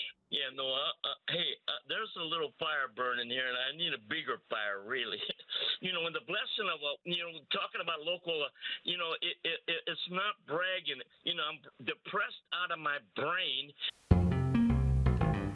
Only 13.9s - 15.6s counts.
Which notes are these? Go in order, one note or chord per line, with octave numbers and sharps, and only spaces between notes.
F2
C3
A#3
C2
B1
G#1
G2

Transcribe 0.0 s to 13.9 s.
Yeah, no. Uh, uh, hey, uh, there's a little fire burning here, and I need a bigger fire, really. you know, when the blessing of a, you know, talking about local, uh, you know, it, it, it, it's not bragging. You know, I'm depressed out of my brain,